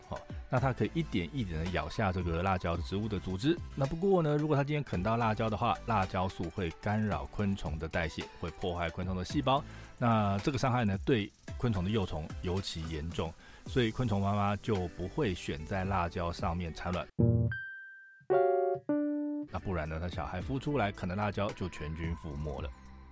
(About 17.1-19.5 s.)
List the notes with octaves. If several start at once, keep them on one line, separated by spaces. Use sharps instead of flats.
E2 G2 A#2
G6
F#4 G4 C#5 F5
D4